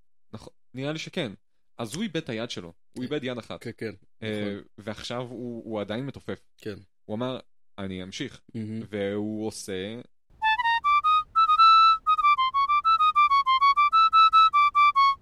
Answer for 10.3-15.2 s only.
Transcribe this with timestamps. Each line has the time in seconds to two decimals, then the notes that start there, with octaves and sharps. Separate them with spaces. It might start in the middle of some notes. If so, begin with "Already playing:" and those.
10.42 A5
10.58 B5
10.63 A#5
10.84 D6
11.04 D#6
11.36 E6
11.48 D#6
11.58 E6
12.07 D#6
12.18 D#6
12.23 D6
12.38 C6
12.54 C#6
12.68 D6
12.85 E6
12.99 D#6
13.16 D6
13.30 C#6
13.46 C6
13.61 C#6
13.77 D6
13.92 E6
14.13 E6
14.33 E6
14.53 D6
14.75 D6
14.96 C#6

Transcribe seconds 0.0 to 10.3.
נכון, נראה לי שכן. אז הוא איבד את היד שלו, הוא איבד יד אחת. כן, כן. אה, נכון. ועכשיו הוא עדיין מתופף. כן. הוא אמר, אני אמשיך. והוא עושה,